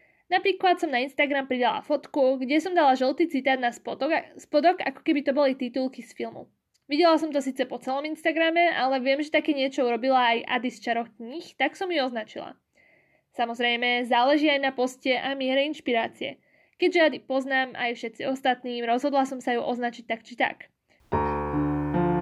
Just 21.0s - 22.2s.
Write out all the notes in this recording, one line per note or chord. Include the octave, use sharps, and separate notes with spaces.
D2 A#5
D3
F3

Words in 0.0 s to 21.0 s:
Napríklad som na Instagram pridala fotku, kde som dala žltý citát na spodok, spodok, ako keby to boli titulky z filmu. Videla som to síce po celom Instagrame, ale viem, že také niečo urobila aj Adi z čaroch kníh, tak som ju označila. Samozrejme, záleží aj na poste a miere inšpirácie. Keďže Adi poznám aj všetci ostatní, rozhodla som sa ju označiť tak či tak.